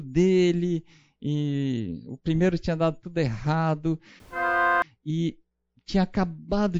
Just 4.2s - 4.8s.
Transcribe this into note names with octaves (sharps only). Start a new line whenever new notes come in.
B3 F4 C5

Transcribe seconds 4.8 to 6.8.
e tinha acabado